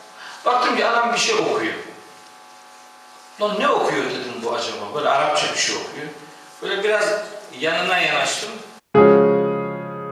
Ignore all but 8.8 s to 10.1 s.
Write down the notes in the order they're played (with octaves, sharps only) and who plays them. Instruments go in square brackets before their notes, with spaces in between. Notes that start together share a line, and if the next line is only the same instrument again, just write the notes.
[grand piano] C#3 F3 G#3 C#4 F#4 [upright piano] G#4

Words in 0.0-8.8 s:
Baktım ki anam bir şey okuyor. Lan ne okuyor dedim bu acaba? Böyle Arapça bir şey okuyor. Böyle biraz yanına yanaştım.